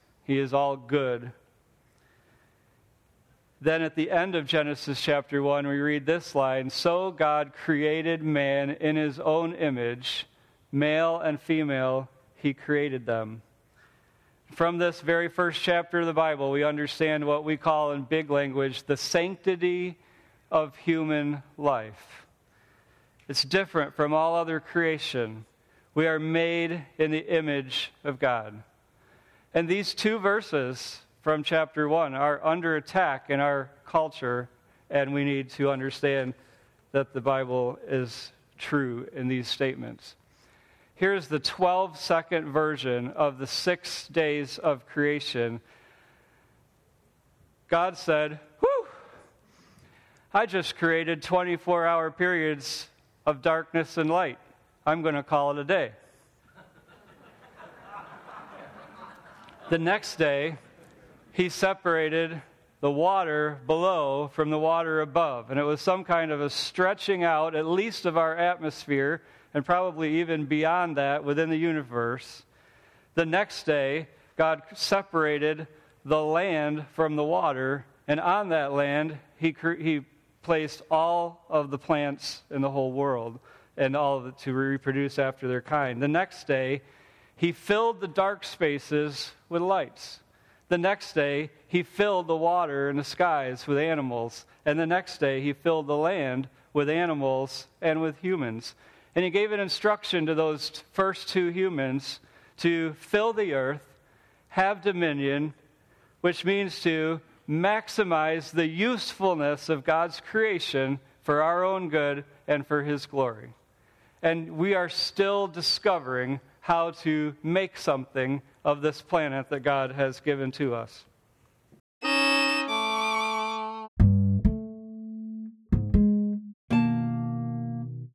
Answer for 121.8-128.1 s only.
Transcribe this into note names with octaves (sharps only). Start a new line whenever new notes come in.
C#4 D#4 E7
A3 D6
G2
A3
G#2
G#3
B2 D#3 A#3 A5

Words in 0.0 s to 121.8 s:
he is all good. Then at the end of Genesis chapter 1, we read this line So God created man in his own image, male and female, he created them. From this very first chapter of the Bible, we understand what we call in big language the sanctity of human life. It's different from all other creation. We are made in the image of God. And these two verses from chapter 1 are under attack in our culture, and we need to understand that the Bible is true in these statements. Here's the 12 second version of the six days of creation. God said, Whew, I just created 24 hour periods of darkness and light. I'm going to call it a day. the next day, he separated the water below from the water above. And it was some kind of a stretching out, at least of our atmosphere, and probably even beyond that within the universe. The next day, God separated the land from the water, and on that land, He, he placed all of the plants in the whole world and all it to reproduce after their kind. The next day, He filled the dark spaces with lights. The next day, He filled the water and the skies with animals. And the next day, He filled the land with animals and with humans. And he gave an instruction to those first two humans to fill the earth, have dominion, which means to maximize the usefulness of God's creation for our own good and for his glory. And we are still discovering how to make something of this planet that God has given to us.